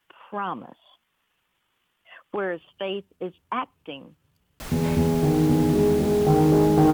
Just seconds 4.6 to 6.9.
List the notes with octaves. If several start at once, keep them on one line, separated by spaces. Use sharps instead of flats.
E2
E2
D#3
E2
G#3
G#3
D#3
G#3
D#3